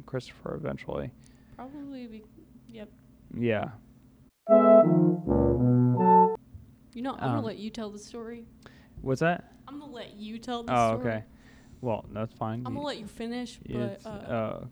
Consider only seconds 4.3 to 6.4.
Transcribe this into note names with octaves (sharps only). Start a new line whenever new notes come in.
G#3 B3 A4 E5
D#3 F3
C#2 A#2
B2
F#3 A4 A5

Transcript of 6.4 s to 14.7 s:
You know, I'm gonna Um, let you tell the story. what's that I'm gonna let you tell the oh story. Oh, okay well that's fine I'm You- gonna let you finish, but uh, oh,